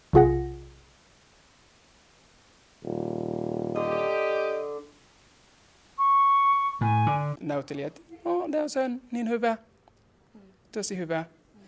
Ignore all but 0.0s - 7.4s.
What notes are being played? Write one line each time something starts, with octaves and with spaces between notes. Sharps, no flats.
B1 C3 F4 G#4 F#5 A#6
D#1
D3 G4 D#5
C#6
A2 G#5
D3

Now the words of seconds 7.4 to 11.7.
näyttelijät. No, se on niin hyvä. Tosi hyvä.